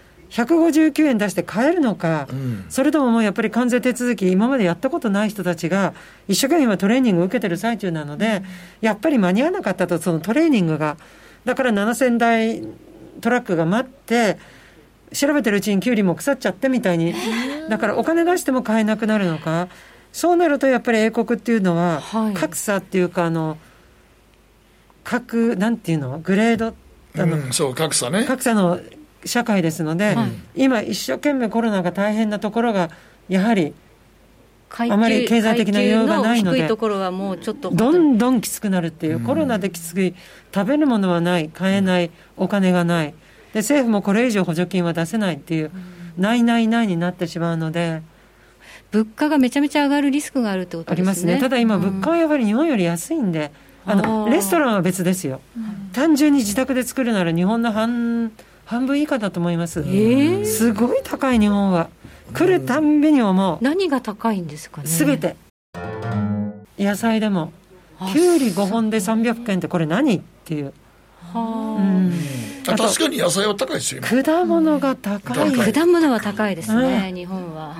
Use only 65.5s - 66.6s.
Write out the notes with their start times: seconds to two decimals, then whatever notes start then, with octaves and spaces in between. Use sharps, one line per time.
65.74 F2
65.84 A2
65.93 G2
66.02 A#2
66.12 G#2